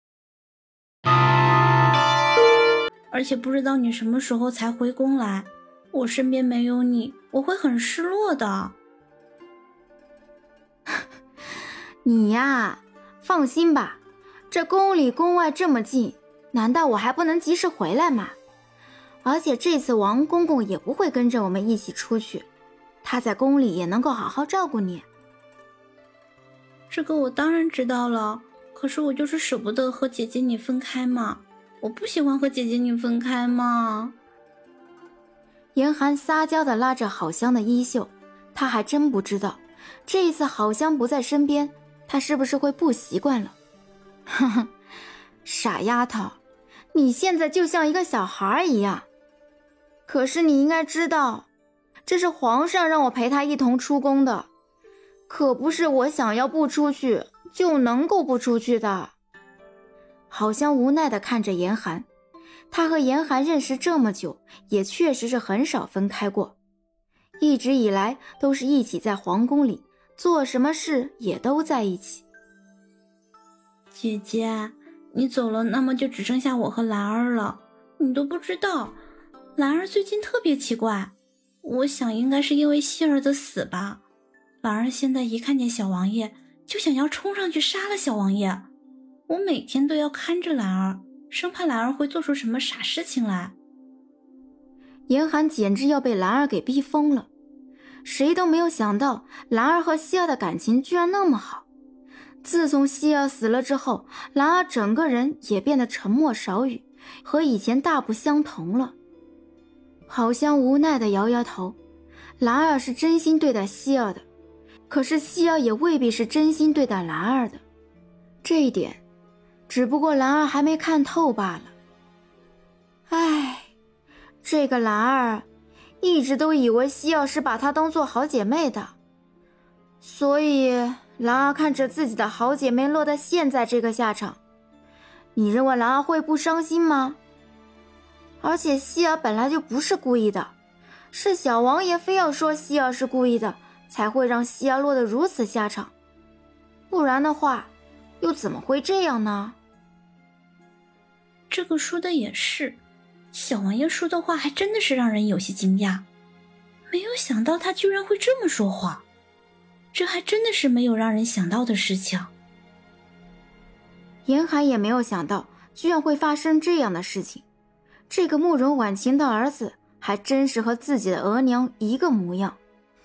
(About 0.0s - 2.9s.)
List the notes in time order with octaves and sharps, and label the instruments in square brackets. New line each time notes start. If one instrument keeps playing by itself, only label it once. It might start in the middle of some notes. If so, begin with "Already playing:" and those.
[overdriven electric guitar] C2 [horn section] D#4 F4 [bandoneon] E5 A5 [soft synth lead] D#6
[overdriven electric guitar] D5
[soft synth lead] A#4